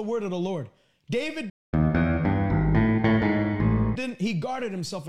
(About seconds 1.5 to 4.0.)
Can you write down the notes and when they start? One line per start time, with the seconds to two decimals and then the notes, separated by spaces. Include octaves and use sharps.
1.74 D#2
1.95 E2
2.25 G2
2.50 G#1
2.75 A2
3.04 A2
3.22 G#2
3.60 A1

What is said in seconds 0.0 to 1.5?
the word of the Lord. David